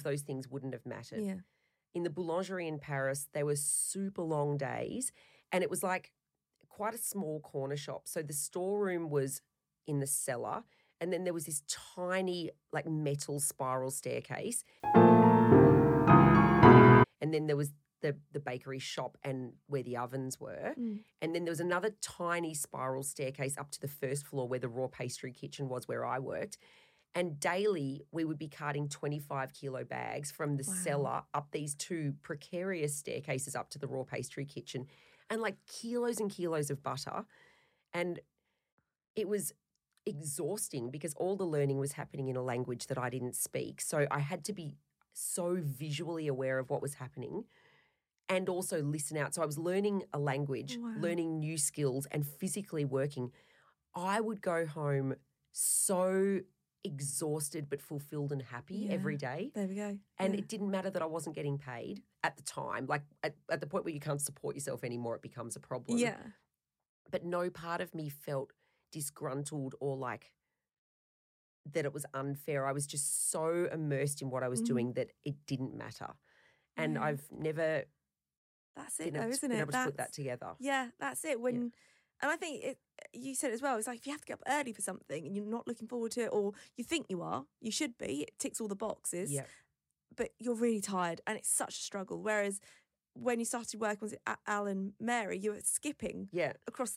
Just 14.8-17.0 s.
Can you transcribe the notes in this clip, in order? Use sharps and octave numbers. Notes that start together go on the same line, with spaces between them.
G#5
A#2 F3 A3 A5
A#5
D2 C3 D#3 G3 A#3
C#2 C#3 E3 D#6
C#6
C2 B2 G#3 B3 B5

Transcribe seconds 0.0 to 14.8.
those things wouldn't have mattered. Yeah. in the boulangerie in Paris, they were super long days. And it was like quite a small corner shop. So the storeroom was in the cellar. And then there was this tiny, like metal spiral staircase.